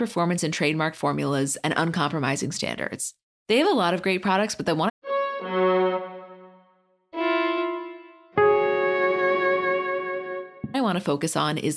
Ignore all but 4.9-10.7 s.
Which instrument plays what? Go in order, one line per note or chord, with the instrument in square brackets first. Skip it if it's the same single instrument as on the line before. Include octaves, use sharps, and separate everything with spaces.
[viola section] C#5
F#3
[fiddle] E4 F4
[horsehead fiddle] F#4 C#5 [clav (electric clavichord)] G#4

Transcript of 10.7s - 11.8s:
I want to focus on is